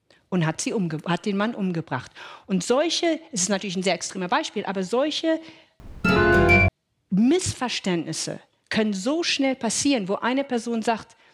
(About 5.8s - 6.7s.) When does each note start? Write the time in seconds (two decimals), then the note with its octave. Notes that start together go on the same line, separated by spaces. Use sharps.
6.04 C#3 F#3 A3 C4 E6 F6
6.16 F1 F4 F#6
6.33 E3 G3
6.49 F#2 D7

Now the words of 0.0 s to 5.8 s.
und hat, sie hat den Mann umgebracht. Und solche, es ist natürlich ein sehr extremer Beispiel, aber solche